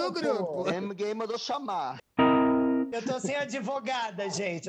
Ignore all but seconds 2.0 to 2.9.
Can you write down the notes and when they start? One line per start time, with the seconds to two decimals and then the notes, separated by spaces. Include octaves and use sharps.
2.19 C4 E4 A#4 D#5 A#5